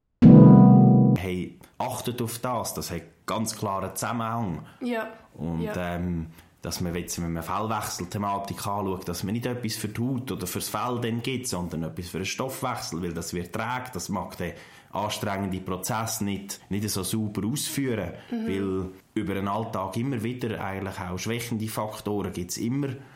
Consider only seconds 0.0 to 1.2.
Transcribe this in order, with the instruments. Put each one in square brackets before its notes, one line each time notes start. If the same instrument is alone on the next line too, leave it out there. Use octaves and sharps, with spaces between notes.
[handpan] C3 D#3 F3 G3 A3 B3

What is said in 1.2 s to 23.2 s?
hey, achtet auf das, das hat ganz klaren Zusammenhang. Ja. Und, ja. Ähm, dass man jetzt, wenn man Fellwechselthematik anschaut, dass man nicht etwas für die Haut oder fürs Fell dann gibt, sondern etwas für den Stoffwechsel, weil das wird trägt, das mag den anstrengenden Prozess nicht, nicht so sauber ausführen, mhm. weil über den Alltag immer wieder eigentlich auch schwächende Faktoren gibt es immer,